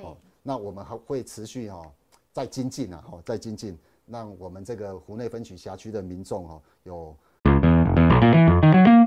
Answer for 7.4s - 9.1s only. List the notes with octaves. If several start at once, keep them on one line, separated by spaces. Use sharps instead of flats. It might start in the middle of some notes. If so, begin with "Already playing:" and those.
C#2
E2
F1
E2
B1
A#2
E3
F2
D#3
F#3
A#3